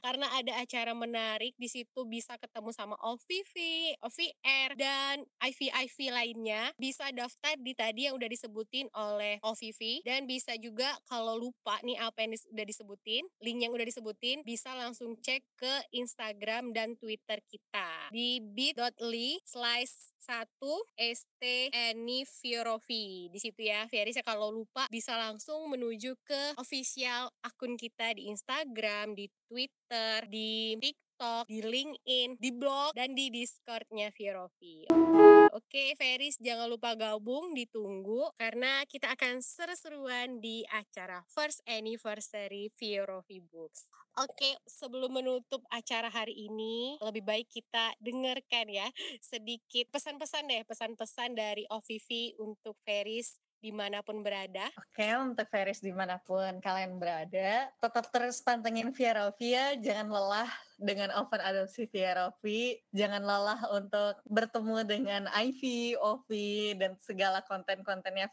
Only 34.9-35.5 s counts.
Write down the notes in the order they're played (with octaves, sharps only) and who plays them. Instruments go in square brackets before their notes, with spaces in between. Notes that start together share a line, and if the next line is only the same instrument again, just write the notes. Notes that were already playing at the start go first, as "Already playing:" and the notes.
Already playing: [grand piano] E4
[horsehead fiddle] G#4